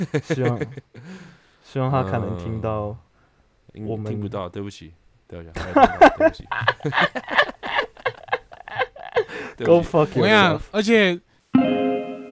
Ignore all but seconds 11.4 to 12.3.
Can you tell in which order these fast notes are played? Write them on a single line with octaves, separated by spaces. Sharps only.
C4 F5 C5 D#5 G#4